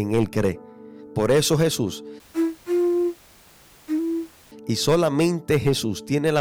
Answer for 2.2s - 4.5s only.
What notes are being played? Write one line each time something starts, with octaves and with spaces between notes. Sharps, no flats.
E4
F4
D#4
E4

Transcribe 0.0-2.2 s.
en Él cree. Por eso Jesús,